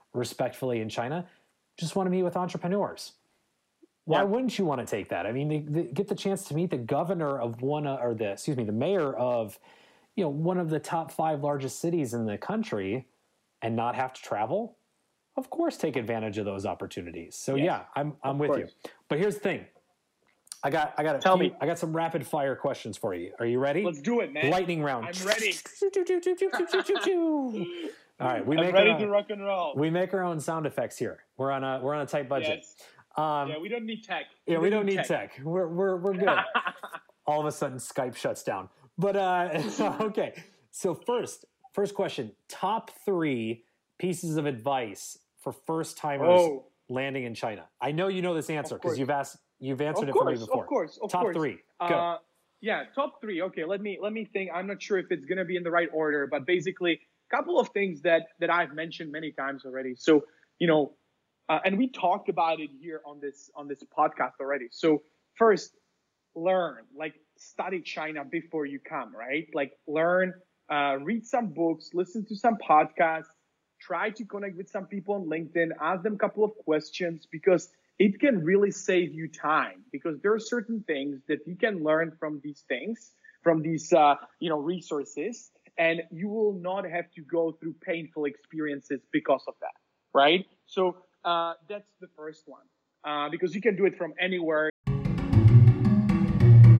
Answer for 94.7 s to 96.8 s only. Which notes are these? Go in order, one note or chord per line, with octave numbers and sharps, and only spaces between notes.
C#3
E3
C#4
A2
B2
D4
G#3
E3
D3
A#2
E3